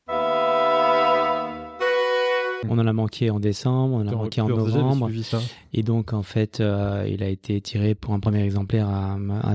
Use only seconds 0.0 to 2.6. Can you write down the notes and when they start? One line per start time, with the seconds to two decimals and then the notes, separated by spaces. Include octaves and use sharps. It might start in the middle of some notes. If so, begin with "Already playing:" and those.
0.08 D#2 B3 E5 F5
1.80 F#4 B4